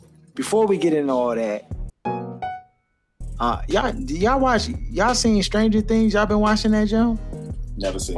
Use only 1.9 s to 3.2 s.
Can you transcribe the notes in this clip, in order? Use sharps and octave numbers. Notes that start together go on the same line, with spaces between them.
B2 F#3 A#3 G#5
F#5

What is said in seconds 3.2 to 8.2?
uh, y'all, y'all watch, y'all seen Stranger Things? Y'all been watching that, Joe, Never seen.